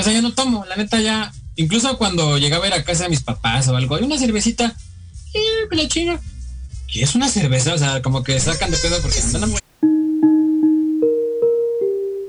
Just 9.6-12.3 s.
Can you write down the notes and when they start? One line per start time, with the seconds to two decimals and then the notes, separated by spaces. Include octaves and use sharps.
9.83 D#4
10.23 D#4
10.63 D#4
11.02 A#4
11.42 A#4
11.81 G4